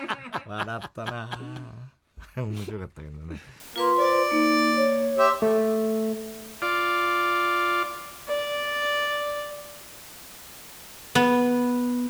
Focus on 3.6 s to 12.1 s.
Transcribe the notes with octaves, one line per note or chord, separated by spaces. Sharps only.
A#3 F4 B4 C6
C5 D5
A#3 D#4
C#5
G4 E5 C6
A3
F4 D5
D5
B3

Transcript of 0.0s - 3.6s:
笑ったな面白かったけどね。